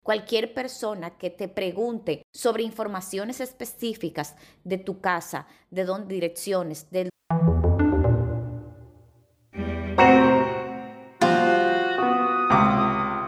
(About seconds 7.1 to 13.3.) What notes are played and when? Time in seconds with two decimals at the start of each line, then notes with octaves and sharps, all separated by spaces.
7.30 E3
7.48 E2
7.64 F2
7.79 D4
7.92 D#2
8.04 A#2
9.54 E2 G3
9.98 A2 C3 C4 F#4 C5 F#5 A#5
11.21 F3 G3 F4 F#4
11.98 B3 F#4 D#6
12.50 C#2 C3 D6